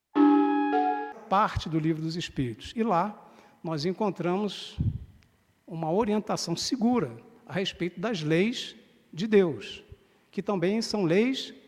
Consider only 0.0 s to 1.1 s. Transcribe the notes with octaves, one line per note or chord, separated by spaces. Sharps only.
D4 E4 G4 G#5
A4 F#5